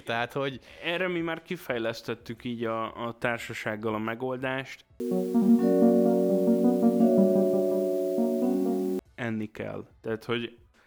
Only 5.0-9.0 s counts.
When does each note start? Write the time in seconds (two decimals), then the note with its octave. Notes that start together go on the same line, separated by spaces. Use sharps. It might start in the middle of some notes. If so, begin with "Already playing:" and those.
Already playing: B3 F#4 A#4
5.11 F#3
5.34 A#3
5.42 G3
5.49 A#3
5.59 F#3 C#4 F#4 A#4 D5
5.82 A#3
6.05 A#3
6.30 G3
6.47 A#3
6.64 B3
6.82 A#3
7.00 A#3 D4 F#4 C#5 E5
7.18 G3
7.35 G3
7.53 G3
7.71 G3
8.18 A#3
8.42 G3 B3 C#4 F#4
8.65 A#3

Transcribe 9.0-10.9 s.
enni kell. Tehát, hogy